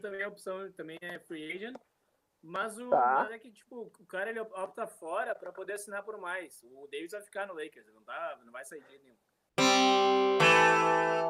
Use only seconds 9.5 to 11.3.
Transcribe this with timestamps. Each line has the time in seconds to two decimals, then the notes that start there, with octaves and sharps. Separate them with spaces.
9.58 G3 C4
10.40 E3 A3